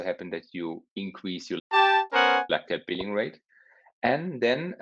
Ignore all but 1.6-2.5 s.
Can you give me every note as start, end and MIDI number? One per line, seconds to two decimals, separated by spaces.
1.72 2.00 67
1.72 2.00 79
1.72 2.00 81
2.13 2.39 59
2.13 2.39 61
2.13 2.39 70
2.13 2.39 72
2.13 2.39 78
2.13 2.39 80